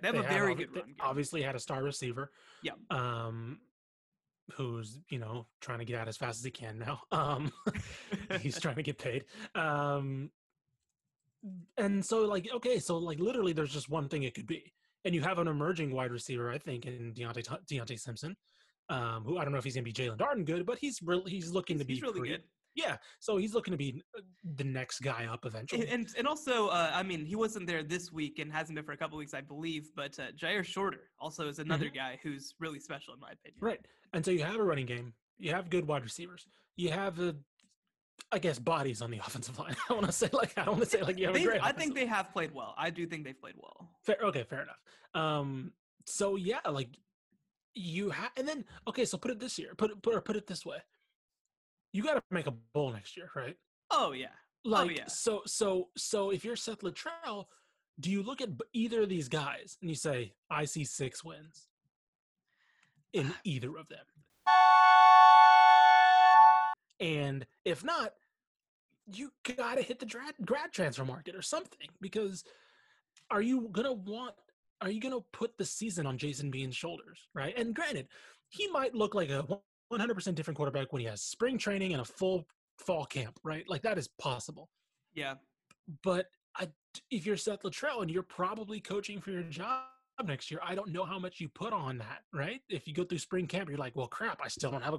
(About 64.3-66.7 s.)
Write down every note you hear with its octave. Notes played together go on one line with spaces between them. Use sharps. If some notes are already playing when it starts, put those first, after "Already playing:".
F#5 A5 C#6